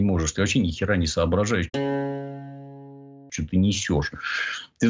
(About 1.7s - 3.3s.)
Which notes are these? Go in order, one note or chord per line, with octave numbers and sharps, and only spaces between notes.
C#3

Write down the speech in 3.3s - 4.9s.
что ты несешь. Ты